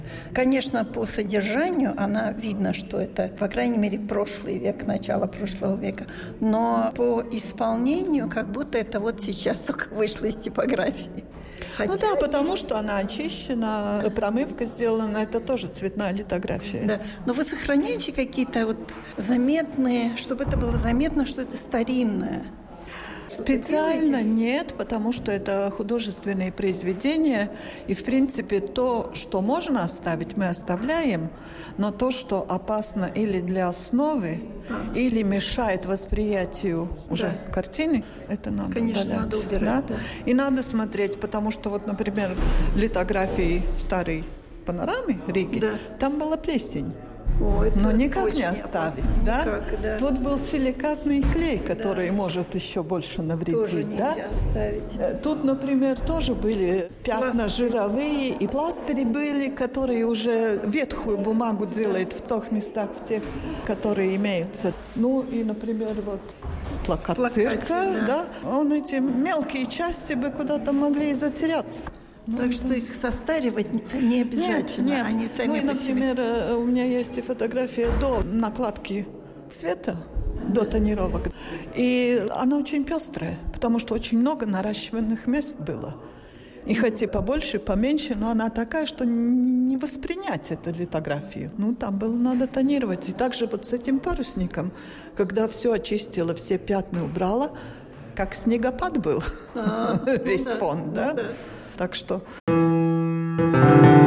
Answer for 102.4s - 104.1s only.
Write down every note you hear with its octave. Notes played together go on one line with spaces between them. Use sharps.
E3
E3
C3
D3
E3
D3